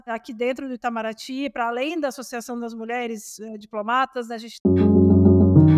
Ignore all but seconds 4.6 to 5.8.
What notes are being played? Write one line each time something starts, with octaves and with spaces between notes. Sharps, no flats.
F#2
G#3
F#2
F#2
F#2
F#2
D#3